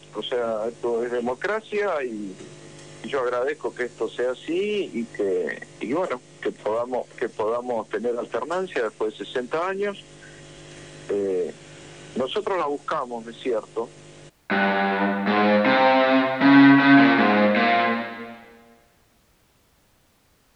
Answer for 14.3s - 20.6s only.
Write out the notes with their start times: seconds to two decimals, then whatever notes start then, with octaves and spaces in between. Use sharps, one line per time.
14.51 G2
15.27 G#2
15.66 C3
16.42 C#3
16.80 C#3
16.99 A#2
17.18 G#2
17.56 A#2